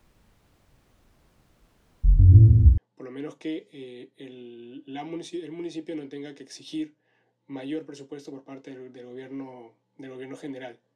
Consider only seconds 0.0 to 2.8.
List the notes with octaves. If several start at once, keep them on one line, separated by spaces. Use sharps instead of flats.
F#1
F#2
A2
E2
B1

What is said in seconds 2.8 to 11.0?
por lo menos que eh, el, municipio, no tenga que exigir mayor presupuesto por parte del gobierno general